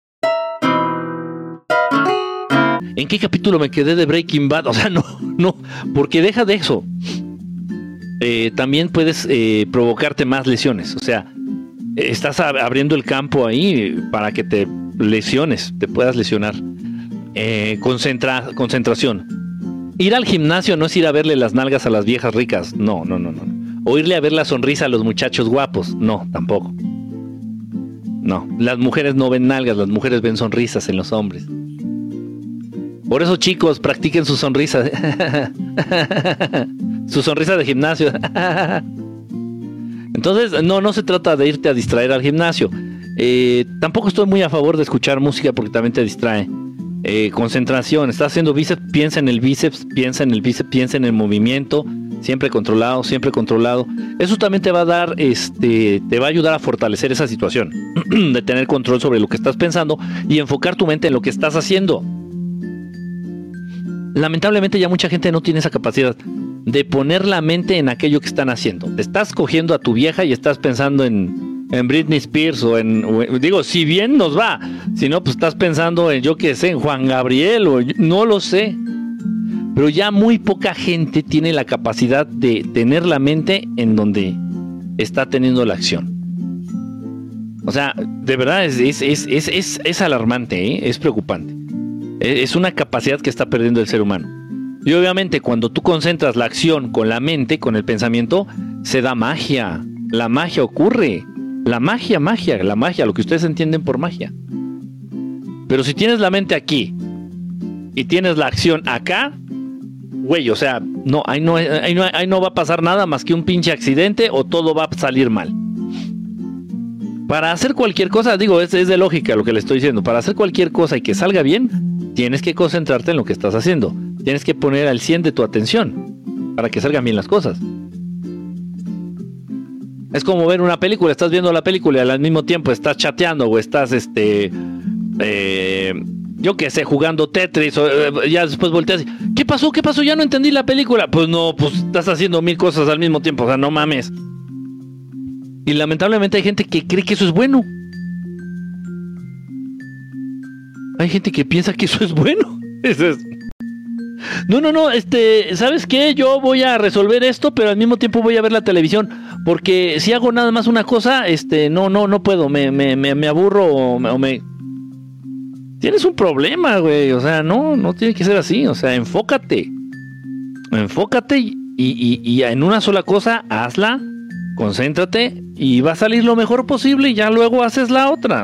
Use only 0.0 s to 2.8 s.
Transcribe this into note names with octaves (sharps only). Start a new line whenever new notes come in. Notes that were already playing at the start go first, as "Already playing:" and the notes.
E5 A#5
B2 E3 C4 D#4
B4 D#5 F5
D#3 A3 C#4
F#4 G#4
C#3 A#3 C4 E4